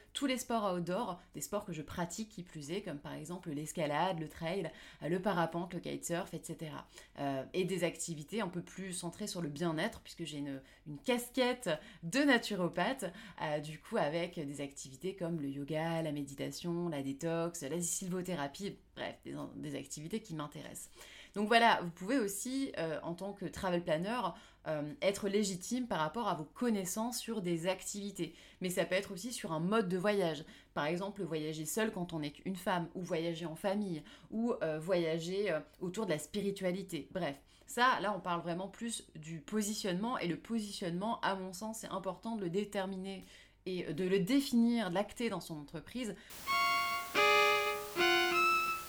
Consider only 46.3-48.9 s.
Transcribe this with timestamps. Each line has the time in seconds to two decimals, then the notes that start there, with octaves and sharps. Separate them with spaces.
46.47 F5 C#6
47.15 G#4 D5
47.96 F4 F#5
48.33 E6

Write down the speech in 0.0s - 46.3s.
tous les sports outdoor, des sports que je pratique qui plus est, comme par exemple l'escalade, le trail, le parapente, le kitesurf, etc. Euh, et des activités un peu plus centrées sur le bien-être, puisque j'ai une, casquette de naturopathe, euh, du coup avec des activités comme le yoga, la méditation, la détox, la sylvothérapie bref, des, activités qui m'intéressent. Donc voilà, vous pouvez aussi, euh, en tant que travel planner, euh, être légitime par rapport à vos connaissances sur des activités. Mais ça peut être aussi sur un mode de voyage. Par exemple, voyager seul quand on est une femme, ou voyager en famille, ou euh, voyager autour de la spiritualité. Bref, ça, là, on parle vraiment plus du positionnement, et le positionnement, à mon sens, c'est important de le déterminer et de le définir, de l'acter dans son entreprise